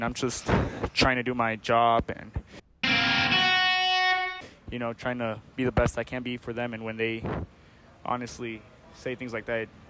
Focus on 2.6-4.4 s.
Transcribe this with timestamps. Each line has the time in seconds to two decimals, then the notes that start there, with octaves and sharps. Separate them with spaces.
2.84 A#3 C4
3.33 F#4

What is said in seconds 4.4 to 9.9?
you know, trying to be the best I can be for them. And when they honestly say things like that, it,